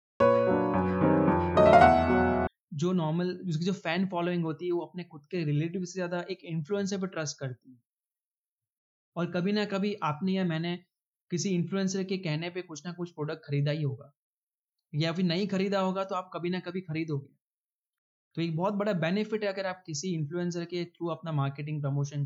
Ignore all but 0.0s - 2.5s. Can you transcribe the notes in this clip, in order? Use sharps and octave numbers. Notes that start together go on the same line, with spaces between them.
A#2 B4 C#5
F#3 A#3 D4
F#2
D#3 G3 C4
F2
D3 F#3 A3 D#5
E5
F5
E2 E5 F#5
B2 F#3